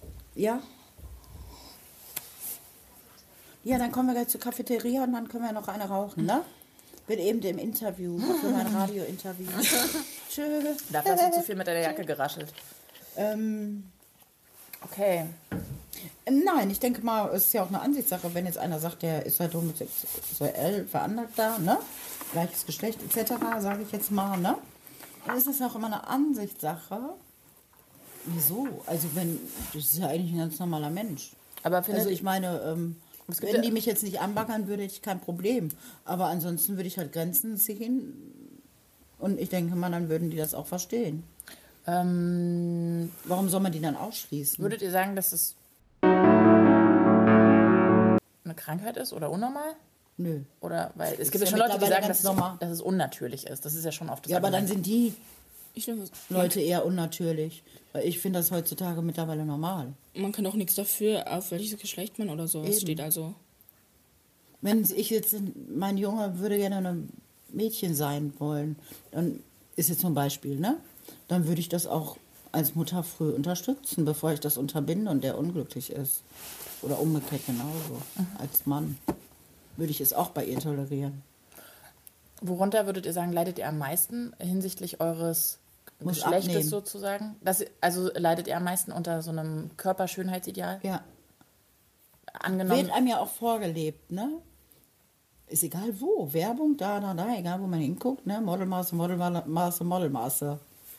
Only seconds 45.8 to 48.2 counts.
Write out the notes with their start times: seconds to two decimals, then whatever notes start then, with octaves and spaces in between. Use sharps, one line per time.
46.03 F#3 D#4 F#4
46.24 A2 E4
46.44 A2 E4
46.65 C#4 D#4
46.86 F#3
47.06 A2
47.27 A2
47.47 C#4
47.68 F#3
47.89 A2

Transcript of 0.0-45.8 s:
Ja? Ja, dann kommen wir gleich zur Cafeteria und dann können wir noch eine rauchen, ne? Bin eben im Interview, für mein Radiointerview. Tschüss. Dafür hast du zu viel mit deiner Jacke geraschelt. Ähm, Okay. Nein, ich denke mal, es ist ja auch eine Ansichtssache, wenn jetzt einer sagt, der ist halt homosexuell veranlagt da, ne? Gleiches Geschlecht etc., sage ich jetzt mal, ne? Dann ist es auch immer eine Ansichtssache. Wieso? Also wenn, das ist ja eigentlich ein ganz normaler Mensch. Aber Also ich meine, ähm, wenn ja- die mich jetzt nicht anbaggern, würde ich kein Problem. Aber ansonsten würde ich halt Grenzen ziehen. Und ich denke mal, dann würden die das auch verstehen. ähm, Warum soll man die dann ausschließen? würdet ihr sagen, dass es